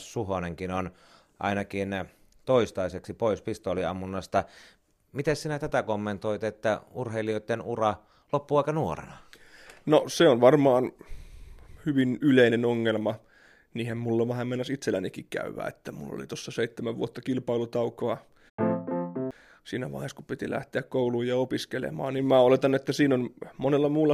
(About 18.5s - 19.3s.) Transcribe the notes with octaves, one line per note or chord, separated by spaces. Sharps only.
A2 F3 C4
F3 C4
C3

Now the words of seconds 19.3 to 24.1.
siinä vaiheessa, kun piti lähteä kouluun ja opiskelemaan, niin mä oletan, että siinä on monella muulla